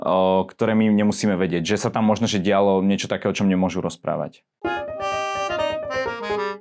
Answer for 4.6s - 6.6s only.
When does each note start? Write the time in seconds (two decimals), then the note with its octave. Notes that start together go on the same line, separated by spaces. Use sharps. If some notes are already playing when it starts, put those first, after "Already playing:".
4.64 F4 G#4
4.77 D5
4.88 D#5
4.96 G4 D5
5.12 D#5
5.35 D5
5.49 F4 D#5
5.58 D#4 D5
5.70 D#5
5.83 D5
5.90 C4 C5
6.06 A#3 A#4
6.21 G#3
6.30 G#4
6.37 G3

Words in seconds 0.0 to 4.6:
ktoré my nemusíme vedieť. Že sa tam možno že dialo niečo také, o čom nemôžu rozprávať.